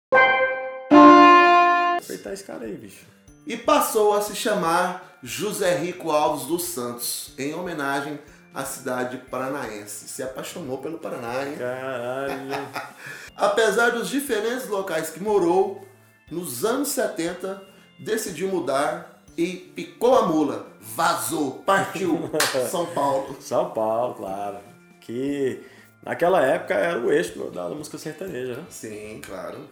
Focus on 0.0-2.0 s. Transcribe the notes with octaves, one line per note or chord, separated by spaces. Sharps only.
C5 G5 C6
D4 F4